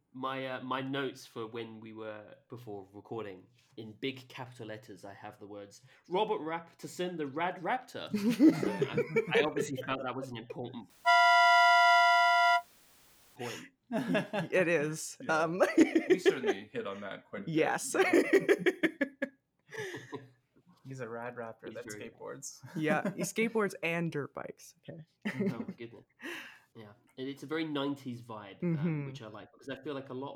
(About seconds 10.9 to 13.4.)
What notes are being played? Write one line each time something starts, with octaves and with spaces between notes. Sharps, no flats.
F5 B5